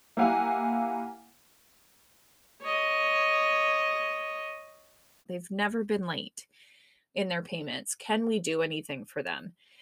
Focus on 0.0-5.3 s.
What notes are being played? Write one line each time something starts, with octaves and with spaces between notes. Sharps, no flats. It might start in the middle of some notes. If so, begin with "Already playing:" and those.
A#3 E4 G4 F5 F#5 G#5
C#5 D#5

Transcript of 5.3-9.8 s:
They've never been late in their payments. Can we do anything for them?